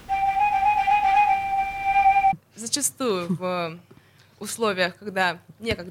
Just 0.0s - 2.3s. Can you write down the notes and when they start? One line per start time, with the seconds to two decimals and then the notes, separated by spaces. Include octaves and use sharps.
0.10 G5
0.26 G5
0.39 G#5
0.52 G5
0.64 G#5
0.77 G5
0.90 G#5
1.02 G5
1.15 G#5
1.27 G5
1.56 G5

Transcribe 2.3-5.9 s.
зачастую в условиях, когда некогда...